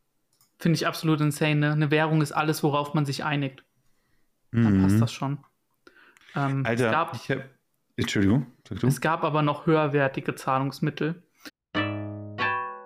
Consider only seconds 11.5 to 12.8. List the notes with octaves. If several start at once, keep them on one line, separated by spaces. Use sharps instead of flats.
G#2 D5 E5
F#4 B4 C#5 G5 A5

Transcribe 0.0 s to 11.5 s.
Finde ich absolut insane. Ne? Eine Währung ist alles, worauf man sich einigt. Dann Mhm. passt das schon. Ähm, Alter, es, gab, ich hab, Entschuldigung, sag du? es gab aber noch höherwertige Zahlungsmittel.